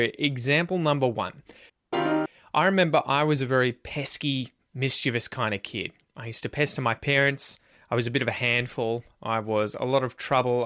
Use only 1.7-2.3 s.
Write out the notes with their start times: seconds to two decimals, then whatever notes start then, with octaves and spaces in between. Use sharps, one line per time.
1.92 D#3 G3 C4 F4 G4 A#4
2.05 D#4